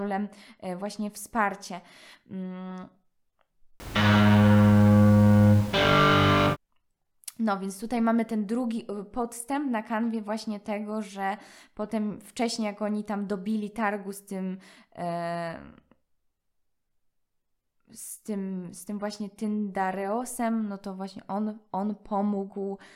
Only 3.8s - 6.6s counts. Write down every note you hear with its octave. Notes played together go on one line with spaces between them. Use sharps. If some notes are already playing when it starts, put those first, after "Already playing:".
G#2
D3 G3